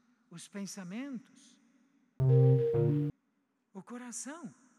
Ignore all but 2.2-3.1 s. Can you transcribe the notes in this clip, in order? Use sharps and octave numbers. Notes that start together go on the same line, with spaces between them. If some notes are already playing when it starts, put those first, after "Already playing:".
Already playing: C3
A#4
A#4
A#4
A#2 D3
D4